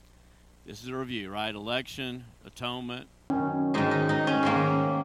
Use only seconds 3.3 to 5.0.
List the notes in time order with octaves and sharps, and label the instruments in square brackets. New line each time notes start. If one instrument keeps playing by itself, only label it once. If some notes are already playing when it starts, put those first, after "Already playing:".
Already playing: [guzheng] F#2 D#3 C#4
G#2 D#3 D#4
D#4
D#4
C#4
G#2 D#3 A#3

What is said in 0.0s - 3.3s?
This is a review, right? Election, atonement,